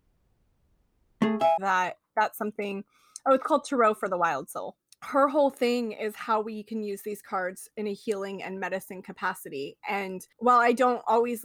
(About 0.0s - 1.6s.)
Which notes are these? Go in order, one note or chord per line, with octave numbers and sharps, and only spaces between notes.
A3 G#4
E5 G#5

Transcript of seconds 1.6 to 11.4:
that that's something. Oh, it's called Tarot for the Wild Soul her whole thing is how we can use these cards in a healing and medicine capacity. And while I don't always